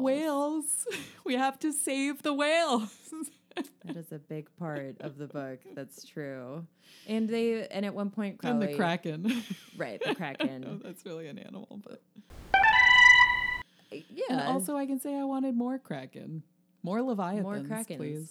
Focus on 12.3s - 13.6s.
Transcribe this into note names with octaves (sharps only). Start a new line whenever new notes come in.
G5
A5
B5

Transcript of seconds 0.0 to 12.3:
whales. We have to save the whales. That is a big part of the book. That's true. And they and at one point and Crowley, the kraken. right? The kraken. That's really an animal, but